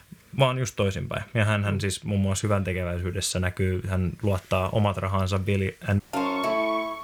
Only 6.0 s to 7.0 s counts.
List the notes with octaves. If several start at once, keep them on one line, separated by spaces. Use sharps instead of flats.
F#2 C5 F5 A5 C#6
A2 E4